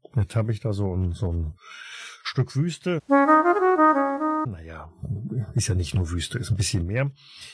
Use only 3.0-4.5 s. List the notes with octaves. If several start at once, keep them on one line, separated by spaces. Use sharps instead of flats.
C#4
D#4
F4
G#4
F#4
D#4
C#4
D#4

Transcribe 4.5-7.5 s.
Naja, ist ja nicht nur Wüste, ist ein bisschen mehr.